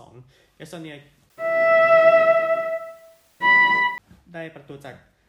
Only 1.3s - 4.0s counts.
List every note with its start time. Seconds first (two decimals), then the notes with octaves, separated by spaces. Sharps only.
1.42 E5
3.42 B5